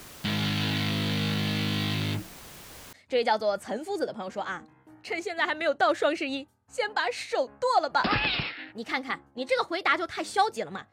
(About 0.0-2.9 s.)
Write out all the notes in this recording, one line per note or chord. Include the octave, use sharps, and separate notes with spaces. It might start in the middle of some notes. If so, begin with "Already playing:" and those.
G#2 D#3